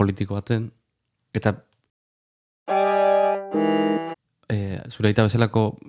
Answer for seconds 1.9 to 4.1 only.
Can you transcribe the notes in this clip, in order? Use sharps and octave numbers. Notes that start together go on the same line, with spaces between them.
G3 D5 D#5 G#5
E3 G#3 D#4 A#4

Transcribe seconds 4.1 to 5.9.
eh, zure aita bezalako